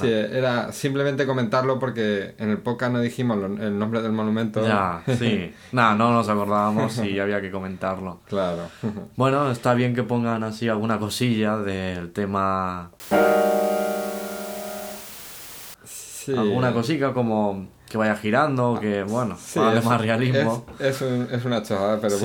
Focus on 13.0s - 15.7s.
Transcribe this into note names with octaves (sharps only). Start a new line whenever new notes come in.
G3 G#3 D#4 F#4 A#4 F5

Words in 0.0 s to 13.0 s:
Sí, era simplemente comentarlo porque en el podcast no dijimos el nombre del monumento. Ya, sí. Nada, no nos acordábamos y había que comentarlo. claro. Bueno, está bien que pongan así alguna cosilla del tema.